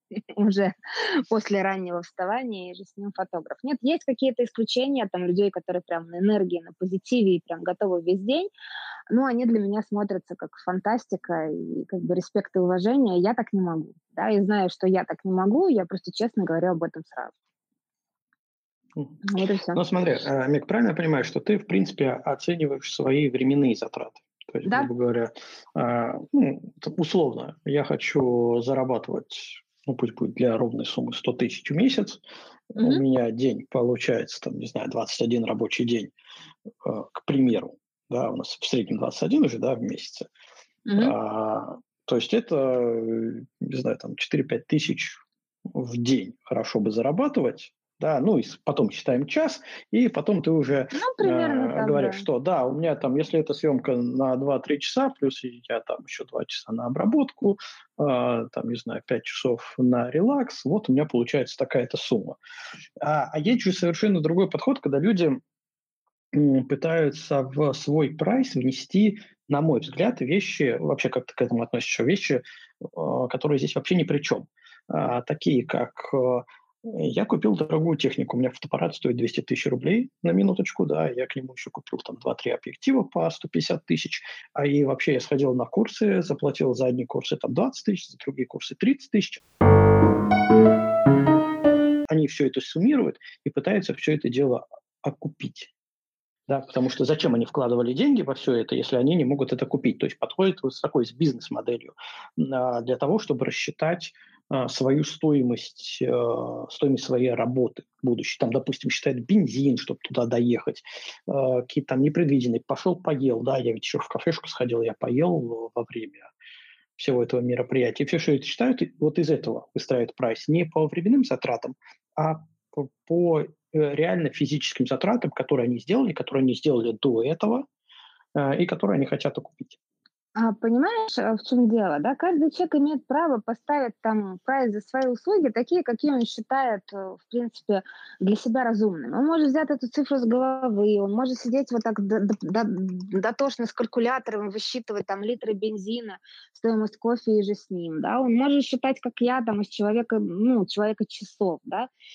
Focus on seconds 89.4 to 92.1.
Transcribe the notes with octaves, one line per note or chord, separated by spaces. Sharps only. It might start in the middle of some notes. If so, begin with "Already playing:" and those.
G1
G#2
F#5
A2
E5
C#3
D#4
D4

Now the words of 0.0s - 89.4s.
уже после раннего вставания и же с ним фотограф. Нет, есть какие-то исключения, там людей, которые прям на энергии, на позитиве и прям готовы весь день, но они для меня смотрятся как фантастика и как бы респект и уважение. Я так не могу, да, и знаю, что я так не могу, я просто честно говорю об этом сразу. Вот Ну, смотри, э, Мик, правильно я понимаю, что ты, в принципе, оцениваешь свои временные затраты? То есть, да. грубо говоря, э, ну, условно, я хочу зарабатывать, ну, пусть будет для ровной суммы 100 тысяч в месяц, mm у меня день получается, там, не знаю, 21 рабочий день, э, к примеру, да, у нас в среднем 21 уже, да, в месяце. mm А, то есть это, не знаю, там 4-5 тысяч в день хорошо бы зарабатывать, да, ну и потом считаем час, и потом ты уже ну, примерно, э, говоришь, да. что да, у меня там, если это съемка на 2-3 часа, плюс я там еще 2 часа на обработку, э, там, не знаю, 5 часов на релакс, вот у меня получается такая-то сумма. А, а есть же совершенно другой подход, когда люди пытаются в свой прайс внести, на мой взгляд, вещи, вообще как ты к этому относишься, вещи, э, которые здесь вообще ни при чем. А, такие как э, я купил дорогую технику. У меня фотоаппарат стоит 200 тысяч рублей на минуточку, да. Я к нему еще купил там 2-3 объектива по 150 тысяч. А и вообще я сходил на курсы, заплатил за одни курсы там 20 тысяч, за другие курсы 30 тысяч.